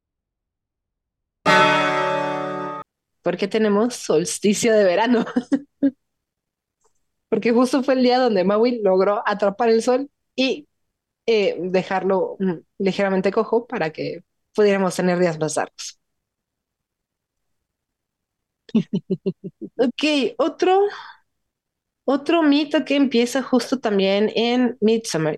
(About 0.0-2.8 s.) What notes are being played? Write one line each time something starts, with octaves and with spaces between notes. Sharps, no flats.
D3 F#3 D#5 A5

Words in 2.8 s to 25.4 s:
por qué tenemos solsticio de verano. Porque justo fue el día donde Maui logró atrapar el sol y eh, dejarlo mm, ligeramente cojo para que pudiéramos tener días más largos. Ok, otro, otro mito que empieza justo también en Midsummer.